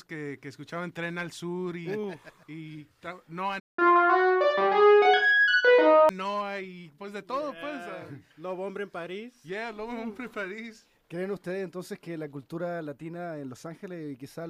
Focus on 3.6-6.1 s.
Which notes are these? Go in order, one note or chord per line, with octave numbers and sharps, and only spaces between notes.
F4
F4
F#4
D5
G3
G#4
F#5
G#6
F#6
B4
D#4